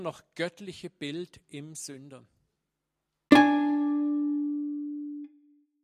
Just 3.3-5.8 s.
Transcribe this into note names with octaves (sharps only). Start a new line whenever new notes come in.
D4 G#5